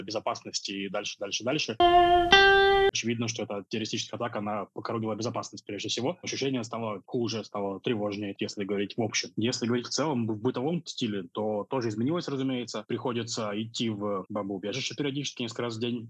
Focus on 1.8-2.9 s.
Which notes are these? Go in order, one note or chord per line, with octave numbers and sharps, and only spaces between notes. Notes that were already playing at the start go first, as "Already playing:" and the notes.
Already playing: F4
G4